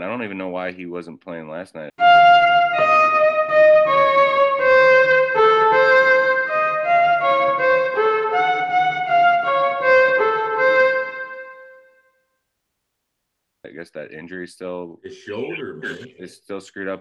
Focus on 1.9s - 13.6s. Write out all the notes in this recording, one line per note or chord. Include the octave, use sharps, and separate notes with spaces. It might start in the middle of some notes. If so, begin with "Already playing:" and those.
F5
D#5
D#5
C#5
C5
A4
C5
D#5
F5
C#5
C5
A4
F#5
F#5
F5
C#5
C5
A4
C5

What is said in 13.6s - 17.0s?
I guess that injury still his shoulder man. is still screwed up.